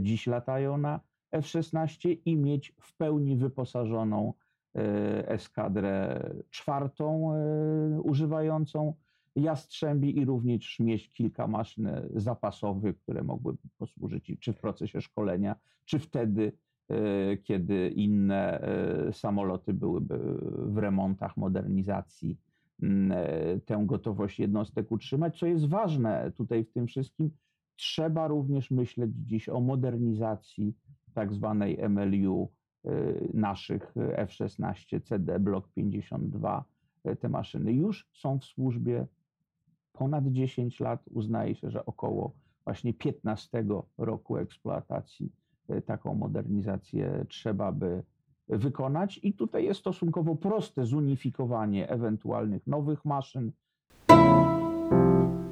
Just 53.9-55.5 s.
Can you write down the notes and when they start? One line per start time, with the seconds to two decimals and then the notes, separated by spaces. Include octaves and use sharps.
54.09 E2 C#3 F3 A3 C#4 E4
54.91 C2 C3 F3